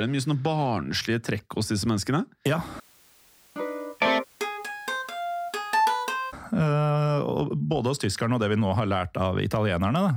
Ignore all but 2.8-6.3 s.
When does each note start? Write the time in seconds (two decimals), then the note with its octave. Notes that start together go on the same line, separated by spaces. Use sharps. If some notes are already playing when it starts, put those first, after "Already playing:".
3.56 D4 D#4 B4
4.02 A3 C4 G4 A#4 C5 D5
4.41 G#4
4.65 G#5
4.88 C5
5.09 F5
5.54 G#4
5.73 A5
5.87 B4
6.08 C5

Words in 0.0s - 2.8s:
igjen mye sånne barnslige trekk hos disse menneskene? Ja,